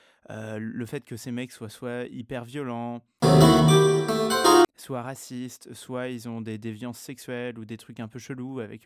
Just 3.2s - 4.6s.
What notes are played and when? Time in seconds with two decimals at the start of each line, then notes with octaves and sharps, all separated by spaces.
3.23 D#2 C3 F#3 A3
3.41 D#3 E4 F#4 E5
3.68 G4 D6
4.09 A3
4.30 C5 F#5
4.44 D#4 F4 F#4 G#4 F5 A#5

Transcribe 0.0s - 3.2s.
le fait que ces mecs soient soit hyper violents,